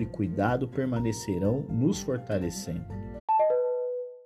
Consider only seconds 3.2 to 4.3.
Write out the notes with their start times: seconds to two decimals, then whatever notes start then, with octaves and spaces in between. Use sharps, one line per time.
3.29 A5
3.39 D#5
3.50 B4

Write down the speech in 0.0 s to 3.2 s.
e cuidado permanecerão nos fortalecendo.